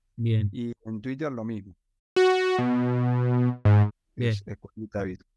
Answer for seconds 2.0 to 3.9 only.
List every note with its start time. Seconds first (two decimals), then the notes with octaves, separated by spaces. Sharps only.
2.16 F#4
2.58 B2
3.65 G#2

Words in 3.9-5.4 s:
Bien. Es Escuelita Bit.